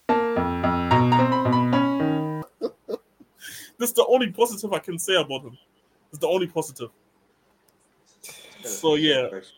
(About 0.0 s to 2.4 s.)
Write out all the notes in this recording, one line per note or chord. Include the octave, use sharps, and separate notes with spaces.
A#3 A5
F2
F2
B2 A#5
A#5
C4
B5
B2
B5
C#4 B5
D#3